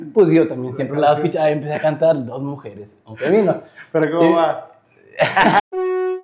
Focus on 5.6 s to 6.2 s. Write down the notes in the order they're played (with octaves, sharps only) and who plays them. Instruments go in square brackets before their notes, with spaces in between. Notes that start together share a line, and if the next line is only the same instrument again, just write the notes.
[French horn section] F#4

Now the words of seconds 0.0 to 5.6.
pues yo también siempre la escuchaba y empecé a cantar Dos mujeres, un camino. Pero ¿cómo Y- va?